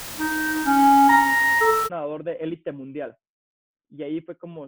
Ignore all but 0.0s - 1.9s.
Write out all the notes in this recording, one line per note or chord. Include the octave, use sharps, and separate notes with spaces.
D#4
C#4
A#5
A4